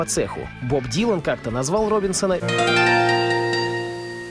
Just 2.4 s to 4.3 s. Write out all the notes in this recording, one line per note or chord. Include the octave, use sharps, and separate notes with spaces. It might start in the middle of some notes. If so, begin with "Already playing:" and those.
Already playing: A#2 F3 A#3
D#5
F5
G5
A5
A#5
A#5
A#5
A#5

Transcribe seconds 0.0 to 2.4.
цеху. Боб Дилан как-то назвал Робинсона